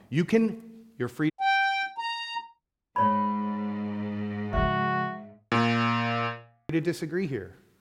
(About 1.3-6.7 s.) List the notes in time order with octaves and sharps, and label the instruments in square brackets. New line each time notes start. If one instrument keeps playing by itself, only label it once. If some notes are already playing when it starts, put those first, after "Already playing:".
[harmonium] G5
A#5
[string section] G#2 [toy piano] C#5 B5
[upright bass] C#3 F3 [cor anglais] F#4 [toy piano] E5
[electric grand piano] A#2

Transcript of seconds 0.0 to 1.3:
you can, you're free